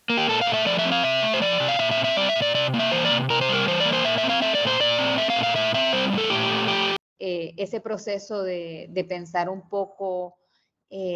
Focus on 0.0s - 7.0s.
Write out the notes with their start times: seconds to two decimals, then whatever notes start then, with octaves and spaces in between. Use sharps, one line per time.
0.10 A#3
0.18 G4
0.28 A#2 A4
0.41 F5
0.47 A3
0.54 E5
0.66 F3 D5
0.79 E5
0.85 C4
0.92 F5
1.04 C3 E5
1.23 A3
1.34 C5
1.41 F3 D5
1.60 C3
1.68 F5
1.79 A#2 E5
1.91 E5
1.97 C4
2.04 E5
2.16 G3 D5
2.29 E5
2.36 A#2
2.42 D5
2.54 C3 D5
2.74 A#3
2.79 E5
2.92 E3 C5
3.05 D5
3.11 C3
3.30 C3 A#4
3.41 C5
3.49 G3 A#4
3.67 E3 C5
3.80 D5
3.85 A#3
3.93 C5
4.05 A#2 E5
4.18 E5
4.23 C4
4.29 F5
4.42 A3 E5
4.55 D5
4.61 A#2
4.67 C5
4.80 A#2 D5
4.99 C4
5.18 A3 E5
5.30 F5
5.36 A#2
5.43 F5
5.55 A2 E5
5.74 C4 E5
5.93 G3 C5
6.12 A2
6.18 A4
6.30 A#2 G4
6.50 A3
6.68 F3 G4